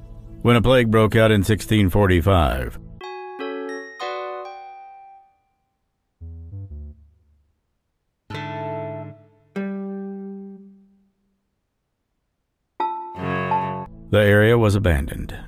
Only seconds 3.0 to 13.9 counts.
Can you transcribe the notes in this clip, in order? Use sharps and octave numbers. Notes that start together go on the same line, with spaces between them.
F#4 G#5
C#4 F#4 A4 C#5
A#6
F#4 B4 D5 F#5 C6 D#6
G5
E2
G2
D2
G#2 D3 A3 E4 A4
G3
F4 A5 E6
F#2 C#3
A5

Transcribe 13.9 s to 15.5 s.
the area was abandoned.